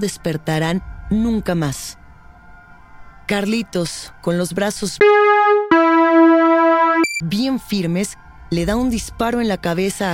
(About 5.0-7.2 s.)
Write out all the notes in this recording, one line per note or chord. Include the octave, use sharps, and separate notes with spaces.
G#4
E4
D7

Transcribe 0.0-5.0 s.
despertarán nunca más. Carlitos, con los brazos